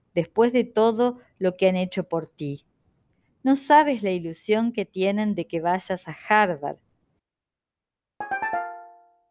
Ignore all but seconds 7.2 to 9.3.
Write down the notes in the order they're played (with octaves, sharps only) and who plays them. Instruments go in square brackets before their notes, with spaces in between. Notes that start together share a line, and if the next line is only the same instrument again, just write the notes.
[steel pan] G#5
G5
A5
F5